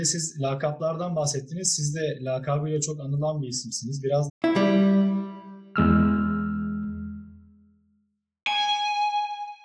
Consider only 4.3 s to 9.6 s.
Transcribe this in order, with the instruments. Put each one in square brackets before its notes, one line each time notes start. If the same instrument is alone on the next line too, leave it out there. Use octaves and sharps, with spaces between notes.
[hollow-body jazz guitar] E4
G3
[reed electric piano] E2 G#3 E6 F6
[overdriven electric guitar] G#5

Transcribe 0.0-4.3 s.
siz lakaplardan bahsettiniz. Siz de lakabıyla çok anılan bir isimsiniz. Biraz